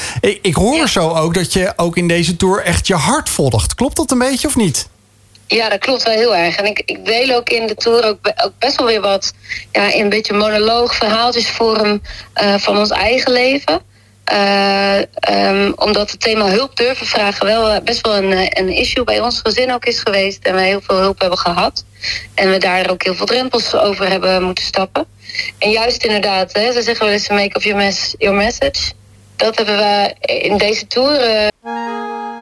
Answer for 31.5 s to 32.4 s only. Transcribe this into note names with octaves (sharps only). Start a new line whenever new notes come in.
A#3 G#5
A#5
G#4 G#5
A#3